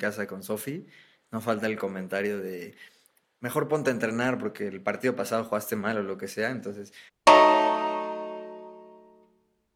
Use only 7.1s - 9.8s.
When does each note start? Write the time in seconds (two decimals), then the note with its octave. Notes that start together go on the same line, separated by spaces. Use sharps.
7.27 F#3 A3 D#4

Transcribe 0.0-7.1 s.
casa con Sofi, no falta el comentario de mejor ponte a entrenar porque el partido pasado jugaste mal o lo que sea, entonces